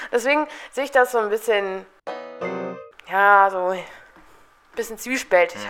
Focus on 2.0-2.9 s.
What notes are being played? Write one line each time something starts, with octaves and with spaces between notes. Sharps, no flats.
E3 B3 D#4 C#5
C3 F3 F#3 A#4 C5 D5 D#6 C7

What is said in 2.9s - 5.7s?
ja, so ein bisschen zwiespältig Mhm.